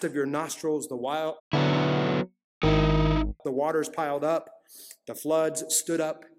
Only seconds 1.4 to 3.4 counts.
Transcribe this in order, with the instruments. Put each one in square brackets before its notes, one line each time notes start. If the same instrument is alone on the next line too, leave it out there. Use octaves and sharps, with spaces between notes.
[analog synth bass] D3 [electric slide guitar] F#3 B3 E4
[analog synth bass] G#1 [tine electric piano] D#3 [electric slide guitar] D#4 E4